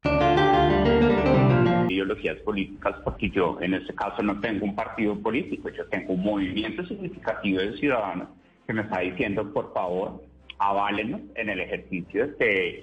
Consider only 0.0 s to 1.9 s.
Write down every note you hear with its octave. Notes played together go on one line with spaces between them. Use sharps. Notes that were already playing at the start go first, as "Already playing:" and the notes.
D2 D4
D3 F4
D3 G4
D2 F4
D2 G3
D3 A#3
D3 A#3
G3
D2 D4
C4
C2 G3
A#2 F3
A#2 F3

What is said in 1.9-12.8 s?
ideologías políticas, porque yo en este caso no tengo un partido político, yo tengo un movimiento significativo de ciudadanos que me está diciendo, por favor, aválenos en el ejercicio de